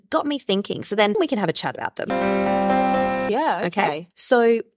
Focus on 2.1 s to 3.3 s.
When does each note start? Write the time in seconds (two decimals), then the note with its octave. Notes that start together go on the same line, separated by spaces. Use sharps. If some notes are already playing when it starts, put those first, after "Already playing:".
Already playing: G3 C4 F4
2.21 G3
2.46 G3
2.70 C4
2.94 C4